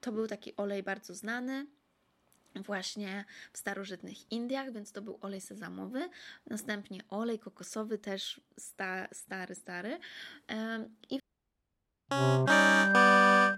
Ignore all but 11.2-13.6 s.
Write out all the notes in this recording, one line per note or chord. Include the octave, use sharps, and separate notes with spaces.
C3 C#4
G3 C#4 D#4 D5 G6
B3 D5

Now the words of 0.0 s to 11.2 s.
to był taki olej bardzo znany, właśnie w starożytnych Indiach, więc to był olej sezamowy. Następnie olej kokosowy, też sta, stary, stary. I